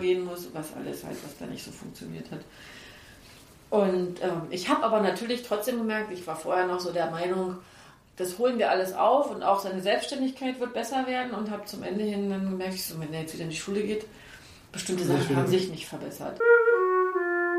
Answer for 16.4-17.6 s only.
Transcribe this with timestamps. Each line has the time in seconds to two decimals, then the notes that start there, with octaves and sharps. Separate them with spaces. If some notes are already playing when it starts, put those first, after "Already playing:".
Already playing: A#4
16.73 F#4
17.13 F4